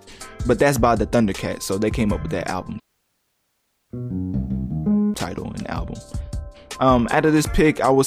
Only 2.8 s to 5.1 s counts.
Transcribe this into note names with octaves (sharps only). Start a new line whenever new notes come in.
B2
F#2
C2
C2
D#2
G#3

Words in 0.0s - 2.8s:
But that's by the Thundercats, so they came up with that album